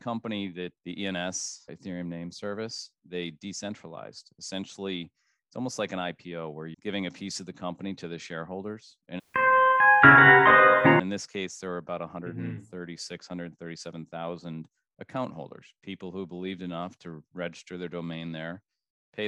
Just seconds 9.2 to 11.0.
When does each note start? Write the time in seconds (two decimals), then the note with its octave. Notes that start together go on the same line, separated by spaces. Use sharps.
9.36 C5
9.80 G#5
10.03 C#3 E4 F#4 F6
10.17 G4 B4 F#5 A#5
10.46 B4 C5 D#5 C6
10.85 D#3 C#4 F4 A#5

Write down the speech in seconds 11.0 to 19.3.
in this case, there were about 136, mm-hmm. 137,000 account holders, people who believed enough to register their domain there, pay